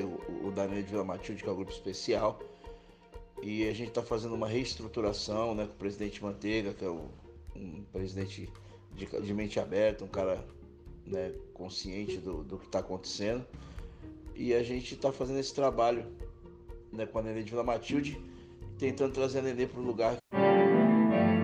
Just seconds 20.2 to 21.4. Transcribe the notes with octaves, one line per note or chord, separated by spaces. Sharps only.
A#2 D3 F#3 G3 C#4 G4
E3 A3 B3
G2 F3 G3 A3 G4 C#5